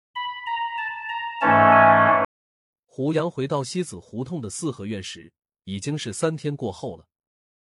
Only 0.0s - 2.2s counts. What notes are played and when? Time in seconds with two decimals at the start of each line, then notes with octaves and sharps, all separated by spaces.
0.15 B5
0.47 A#5
0.78 A5
1.09 A#5
1.41 G#2 E3 A3 C#4 A5
1.72 G#5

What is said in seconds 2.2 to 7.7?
胡杨回到西子胡同的四合院时，已经是三天过后了。